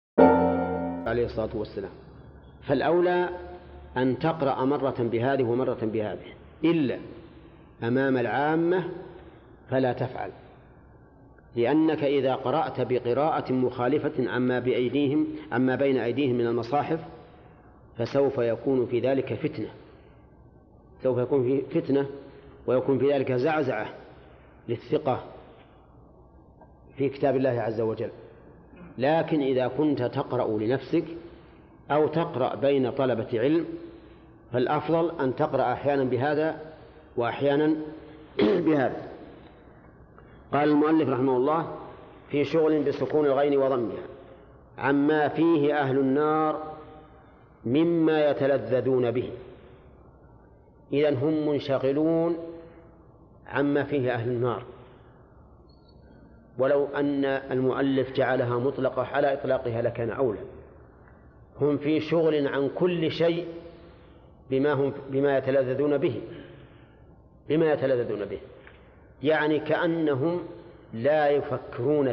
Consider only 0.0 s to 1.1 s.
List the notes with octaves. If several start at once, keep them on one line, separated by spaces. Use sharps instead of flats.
F2 C4 A#4 D5 F#5 A5